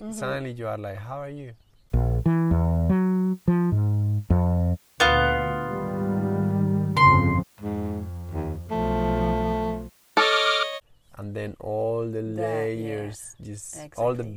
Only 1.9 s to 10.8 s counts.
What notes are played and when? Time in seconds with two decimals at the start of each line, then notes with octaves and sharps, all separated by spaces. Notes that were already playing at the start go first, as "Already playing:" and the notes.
1.94 A#1
2.26 E3
2.51 E2
2.90 F#3
3.48 F3
3.72 G#2
4.30 F2
5.00 D2 A#2 B3 F4
5.64 G#2 D#3 G3
6.97 G1 F2 C#3 C6
7.61 F2 G#2
8.32 D#2
8.71 B1 F3 A3
10.17 A4 C#5 D#5 D6 F6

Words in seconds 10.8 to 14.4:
And then all the That, yeah. layers, just all the Exactly.